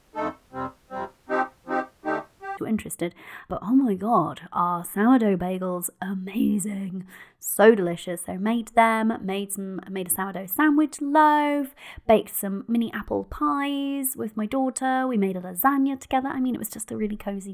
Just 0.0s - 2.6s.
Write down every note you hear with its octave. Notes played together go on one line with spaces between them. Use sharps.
F2 D3 A3 D#4 A4
F2 C3 G3 C4
F2 C3 G3 C4
F3 C4 D#4 G4
F3 C4 D#4 G4
D3 A3 D#4 G4
G4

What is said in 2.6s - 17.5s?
you're interested. But oh my god, our sourdough bagels amazing. So delicious. So made them, made some made a sourdough sandwich loaf, baked some mini apple pies with my daughter. We made a lasagna together. I mean, it was just a really cozy